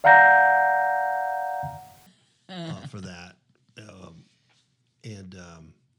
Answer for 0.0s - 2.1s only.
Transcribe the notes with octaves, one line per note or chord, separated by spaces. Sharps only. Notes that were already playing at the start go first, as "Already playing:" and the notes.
D5 F5 F#5 A#5 G6 A#6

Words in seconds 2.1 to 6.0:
uh, for that, um, and um,